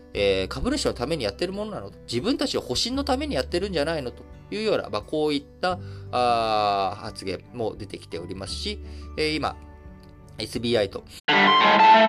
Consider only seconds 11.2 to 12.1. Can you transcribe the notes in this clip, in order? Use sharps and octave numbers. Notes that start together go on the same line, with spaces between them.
D3 G3
C6
A2 G#3
E4 A5
A3